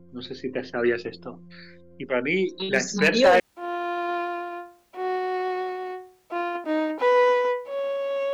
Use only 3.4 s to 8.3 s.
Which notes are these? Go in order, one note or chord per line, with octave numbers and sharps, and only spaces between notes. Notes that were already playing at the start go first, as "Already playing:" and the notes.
F4
F#4
F4
D#4
B4
C#5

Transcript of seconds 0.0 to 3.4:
no sé si te sabías esto. Y para mí, la experta